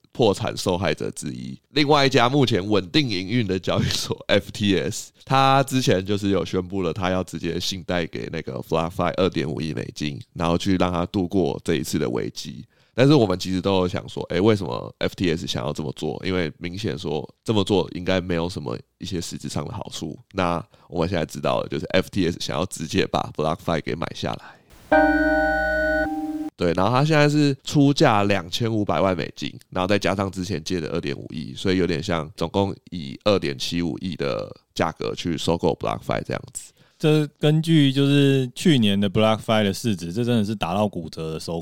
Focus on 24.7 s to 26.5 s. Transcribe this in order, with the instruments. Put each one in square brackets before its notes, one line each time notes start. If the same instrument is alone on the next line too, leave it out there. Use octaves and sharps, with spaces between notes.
[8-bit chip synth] A#1 D#5 F#6 [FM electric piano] D4 D#4 G5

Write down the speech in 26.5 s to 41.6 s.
对，然后他现在是出价两千五百万美金，然后再加上之前借的二点五亿，所以有点像总共以二点七五亿的价格去收购 BlockFi 这样子。这根据就是去年的 BlockFi 的市值，这真的是打到骨折的收购。